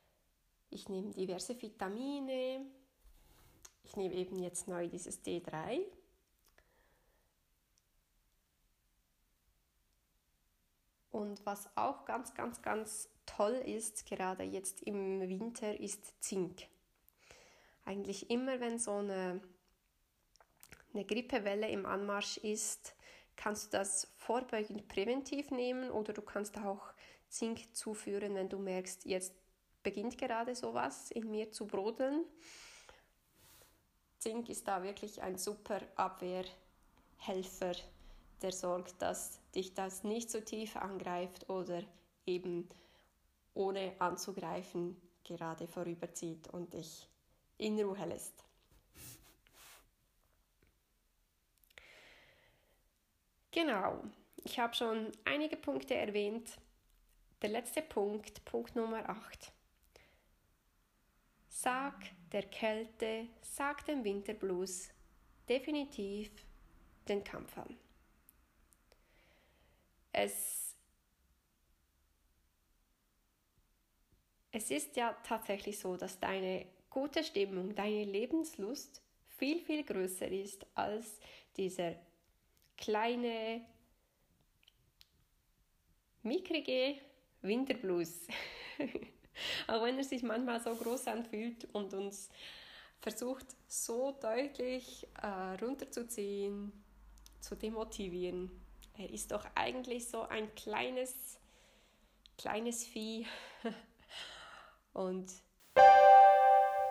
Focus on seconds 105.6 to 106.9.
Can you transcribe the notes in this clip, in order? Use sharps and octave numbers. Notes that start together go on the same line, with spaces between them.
C5 D5 G5